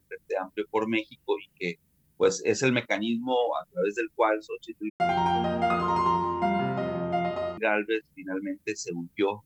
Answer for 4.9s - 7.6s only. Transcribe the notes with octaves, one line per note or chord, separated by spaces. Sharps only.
F2 F5
G5
F2 A#5
G5
A#3
D#5
F2
F5
F2 D#6
C6
F2 A#5
C6
F2 A#5
F2
G3 F5
C3
F2 D#5
F2
F2 F5
D#5
F2
D#5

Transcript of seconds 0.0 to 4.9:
Frente Amplio por México y que pues es el mecanismo a través del cual Xochitl